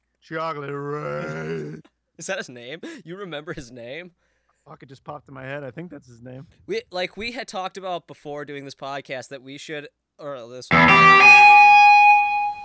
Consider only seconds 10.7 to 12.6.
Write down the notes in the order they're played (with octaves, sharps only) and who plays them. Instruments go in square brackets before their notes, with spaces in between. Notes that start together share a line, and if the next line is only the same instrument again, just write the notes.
[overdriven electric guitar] E2
G4
G#5